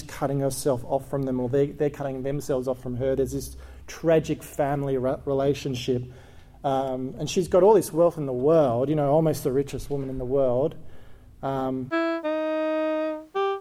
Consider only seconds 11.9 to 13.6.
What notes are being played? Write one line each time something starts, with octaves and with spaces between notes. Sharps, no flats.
E4
D#4
G4